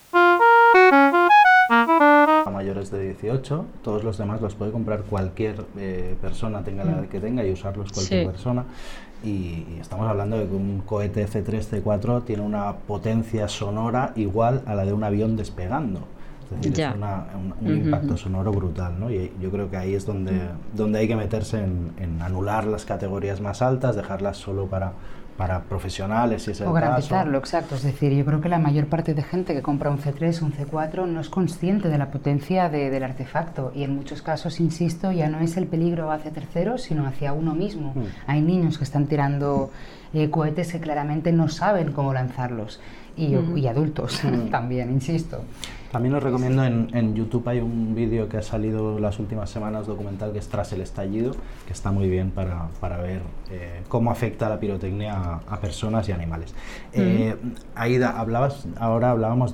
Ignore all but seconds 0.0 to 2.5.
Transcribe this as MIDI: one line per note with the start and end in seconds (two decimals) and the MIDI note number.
0.14 0.34 65
0.40 0.70 70
0.74 0.91 66
0.92 1.07 61
1.13 1.28 65
1.29 1.43 80
1.45 1.63 78
1.71 1.81 58
1.87 1.96 64
2.00 2.26 62
2.27 2.40 63